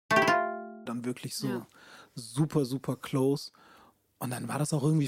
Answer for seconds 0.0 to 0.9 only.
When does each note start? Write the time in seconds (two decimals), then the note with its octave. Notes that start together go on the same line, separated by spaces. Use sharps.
0.11 A3
0.16 G4
0.22 E4
0.28 F4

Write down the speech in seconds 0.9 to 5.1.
dann wirklich so Ja. super, super close. Und dann war das auch irgendwie